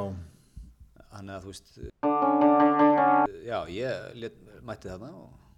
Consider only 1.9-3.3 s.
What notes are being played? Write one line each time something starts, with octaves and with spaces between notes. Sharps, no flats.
D3
C#4
D3
D3
D3
C#4